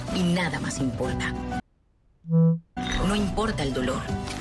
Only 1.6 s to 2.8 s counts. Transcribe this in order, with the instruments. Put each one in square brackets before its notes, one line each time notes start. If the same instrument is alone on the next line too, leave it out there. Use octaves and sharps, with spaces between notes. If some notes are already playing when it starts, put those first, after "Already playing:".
[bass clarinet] E3